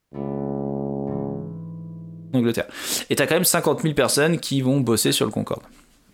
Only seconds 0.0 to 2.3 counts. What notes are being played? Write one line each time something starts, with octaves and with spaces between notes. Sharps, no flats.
C#2 A3 B3 D4
G#2 E3